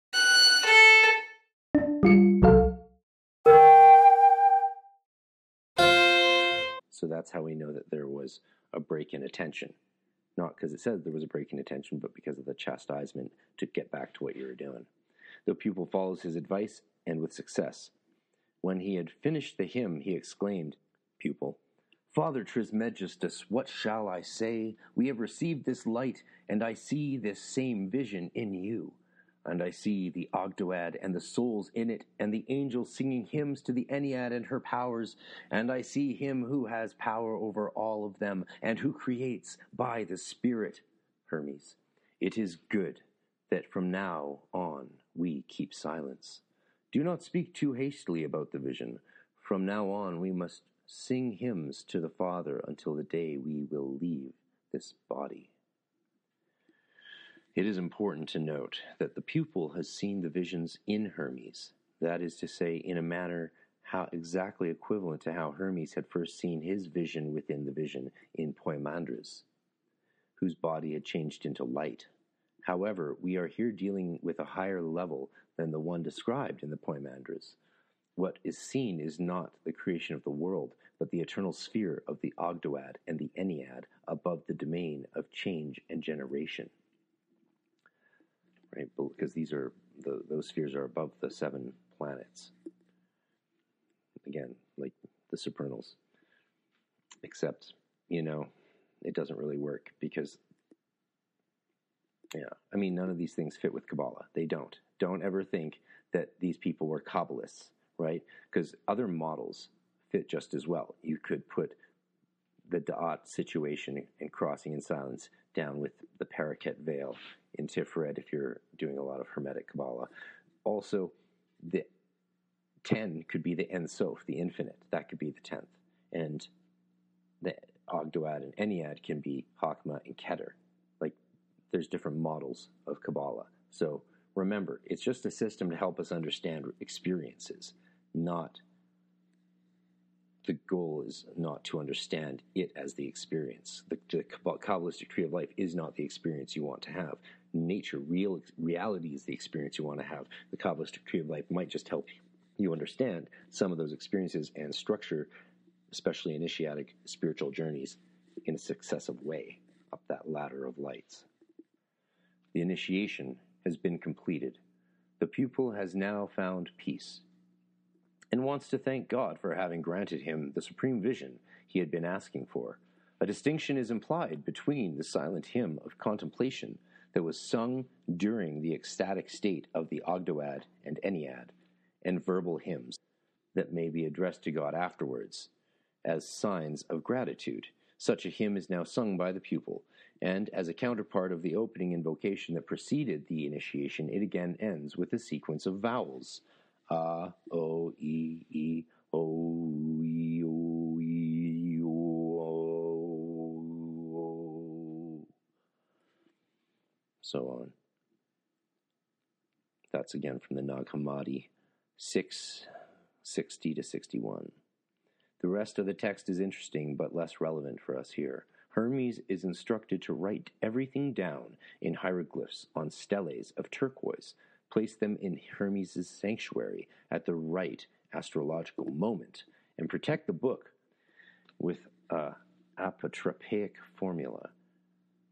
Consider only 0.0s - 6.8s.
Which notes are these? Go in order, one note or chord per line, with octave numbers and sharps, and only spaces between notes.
F#6
A4
D4
G3 F4 C#7
C2 F#3 A4 F5
A#4 G5
F4 C5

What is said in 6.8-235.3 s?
So that's how we know that there was a break in attention. Not because it says there was a break in attention, but because of the chastisement to get back to what you were doing. The pupil follows his advice, and with success. When he had finished the hymn, he exclaimed, Pupil, Father Trismegistus, what shall I say? We have received this light, and I see this same vision in you. And I see the Ogdoad and the souls in it, and the angels singing hymns to the Ennead and her powers. And I see him who has power over all of them, and who creates by the Spirit. Hermes. It is good that from now on we keep silence. Do not speak too hastily about the vision. From now on we must sing hymns to the Father until the day we will leave this body. It is important to note that the pupil has seen the visions in Hermes, that is to say, in a manner how exactly equivalent to how Hermes had first seen his vision within the vision in Poimandres, whose body had changed into light. However, we are here dealing with a higher level than the one described in the Poimandres. What is seen is not the creation of the world, but the eternal sphere of the Ogdoad and the Ennead above the domain of change and generation right? Because these are the, those spheres are above the seven planets. Again, like the supernals. Except, you know, it doesn't really work because, yeah, I mean, none of these things fit with Kabbalah. They don't. Don't ever think that these people were Kabbalists, right? Because other models fit just as well. You could put the Da'at situation and crossing in silence down with the paraket veil in Tiferet if you're doing a lot of Hermetic Kabbalah. Also, the 10 could be the Ein Sof, the infinite. That could be the 10th. And the Ogdoad and Ennead can be Hakma and Keter. There's different models of Kabbalah. So remember, it's just a system to help us understand experiences, not the goal is not to understand it as the experience. The, the Kabbalistic tree of life is not the experience you want to have. Nature, real reality is the experience you want to have. The Kabbalistic tree of life might just help you understand some of those experiences and structure, especially initiatic spiritual journeys, in a successive way up that ladder of lights. The initiation has been completed. The pupil has now found peace and wants to thank God for having granted him the supreme vision he had been asking for. A distinction is implied between the silent hymn of contemplation that was sung during the ecstatic state of the Ogdoad and Ennead, and verbal hymns that may be addressed to God afterwards as signs of gratitude. Such a hymn is now sung by the pupil, and as a counterpart of the opening invocation that preceded the initiation, it again ends with a sequence of vowels a, O, E, E, O, E, O, E, O, so on. That's again from the Nag Hammadi 6, 60 to 61. The rest of the text is interesting but less relevant for us here. Hermes is instructed to write everything down in hieroglyphs on steles of turquoise place them in Hermes' sanctuary at the right astrological moment, and protect the book with a apotropaic formula.